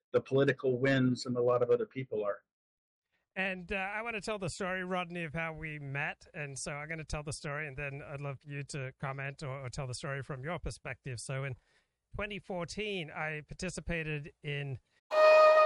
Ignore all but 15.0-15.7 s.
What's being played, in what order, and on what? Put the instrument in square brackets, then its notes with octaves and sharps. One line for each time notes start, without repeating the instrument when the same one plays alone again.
[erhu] D#5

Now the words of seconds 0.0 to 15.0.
the political winds than a lot of other people are. And uh, I want to tell the story, Rodney, of how we met. And so I'm going to tell the story, and then I'd love you to comment or, or tell the story from your perspective. So in 2014, I participated in